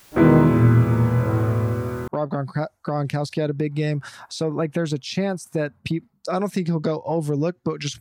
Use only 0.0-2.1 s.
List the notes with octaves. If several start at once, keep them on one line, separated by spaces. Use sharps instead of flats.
E2 B2 D#3 G#3 B3 E4
A#2
A#2
A2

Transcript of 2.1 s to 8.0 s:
Rob Gronkowski had a big game. So, like, there's a chance that people, I don't think he'll go overlooked, but just